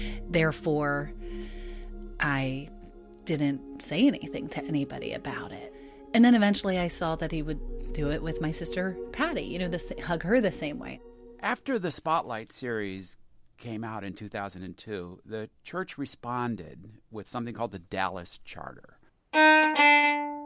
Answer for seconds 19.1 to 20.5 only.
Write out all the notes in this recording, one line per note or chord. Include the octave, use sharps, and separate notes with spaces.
D#4
D4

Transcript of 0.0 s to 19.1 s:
Therefore, I didn't say anything to anybody about it. And then eventually I saw that he would do it with my sister Patty, you know, this, hug her the same way. After the Spotlight series came out in 2002, the church responded with something called the Dallas Charter.